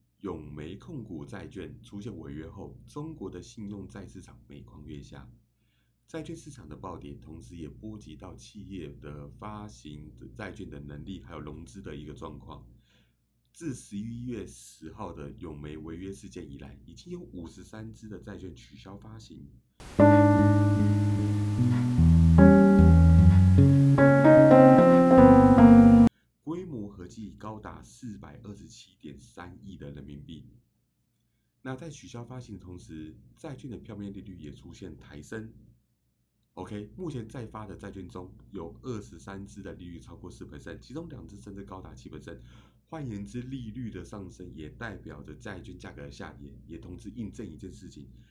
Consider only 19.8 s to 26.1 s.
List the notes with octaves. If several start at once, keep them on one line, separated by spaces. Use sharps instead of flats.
G#2 D4
G#2
G#2
G#2
B2
E2
G3 C#4
E2
F#2
C#3
C#3 C#4
D#4
C#3
C4
F3 C4
C4
G1 B3
G1 A#3